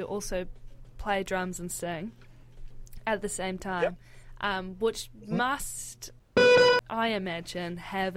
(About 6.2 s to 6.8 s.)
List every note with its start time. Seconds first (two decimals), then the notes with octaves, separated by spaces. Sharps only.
6.37 B4
6.58 B4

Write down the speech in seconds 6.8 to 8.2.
I imagine, have